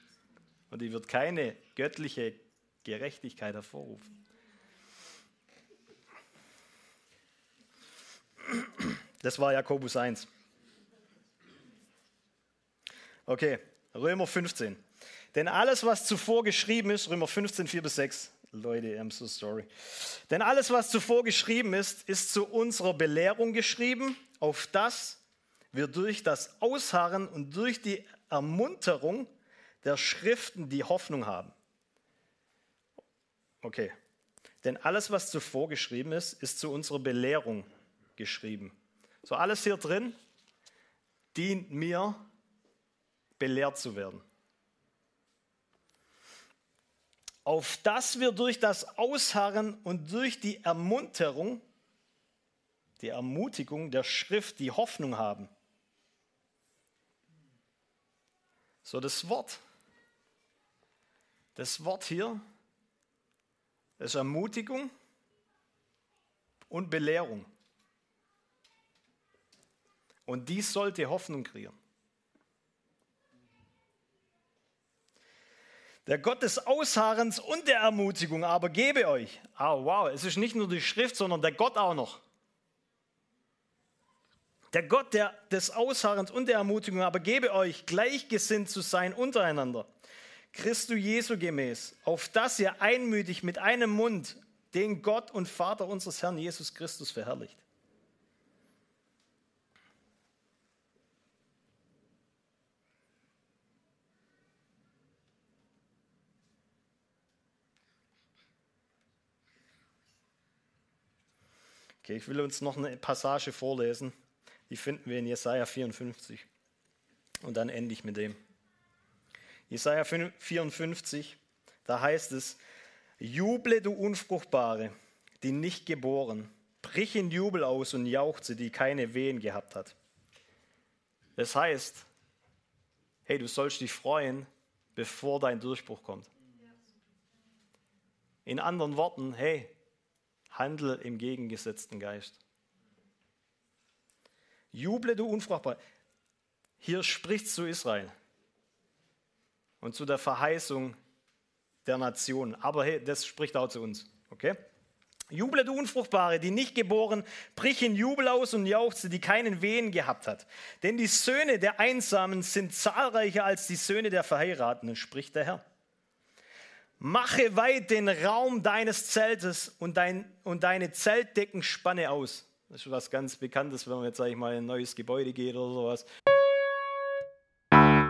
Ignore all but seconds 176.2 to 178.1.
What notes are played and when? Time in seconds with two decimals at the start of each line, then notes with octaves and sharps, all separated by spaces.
176.27 C#5
177.72 D2 B5 E6